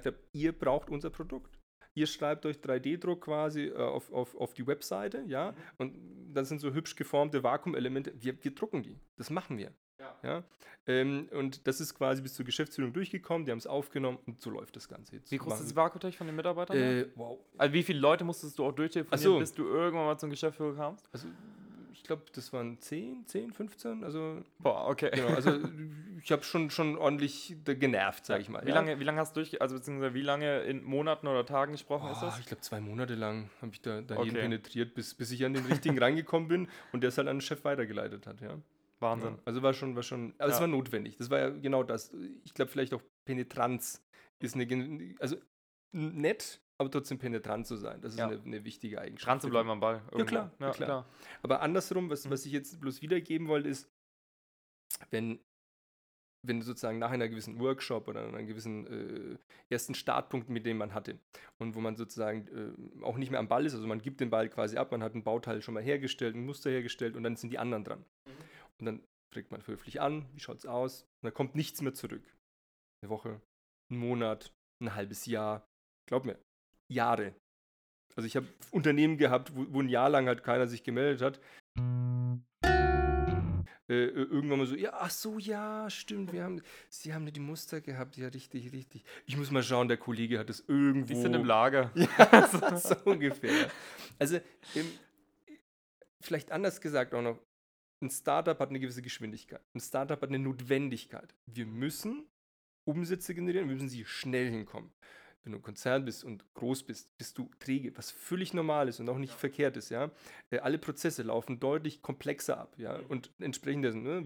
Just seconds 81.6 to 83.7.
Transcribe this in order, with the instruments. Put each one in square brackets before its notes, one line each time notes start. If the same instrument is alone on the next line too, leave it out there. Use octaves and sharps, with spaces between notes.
[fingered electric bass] B2
[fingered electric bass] C#2 D3 [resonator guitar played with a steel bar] F4 F#4
[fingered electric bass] F1 F#2 E3